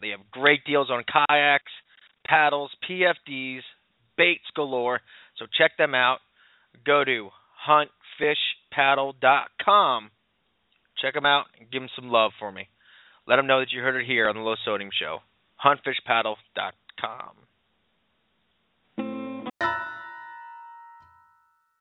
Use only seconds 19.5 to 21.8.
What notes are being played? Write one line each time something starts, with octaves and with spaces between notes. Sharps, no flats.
A#5 B5 E6 F#6 A6 A#6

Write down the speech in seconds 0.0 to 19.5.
They have great deals on kayaks, paddles, PFDs, baits galore. So check them out. Go to huntfishpaddle.com. Check them out and give them some love for me. Let them know that you heard it here on the Low Sodium Show. Huntfishpaddle.com.